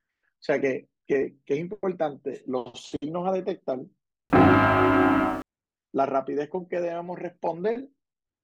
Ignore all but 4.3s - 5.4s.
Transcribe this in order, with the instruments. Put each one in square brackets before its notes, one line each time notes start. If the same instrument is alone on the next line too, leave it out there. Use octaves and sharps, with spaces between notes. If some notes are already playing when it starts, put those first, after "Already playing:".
[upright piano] G#1 F#2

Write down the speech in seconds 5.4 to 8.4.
la rapidez con que debemos responder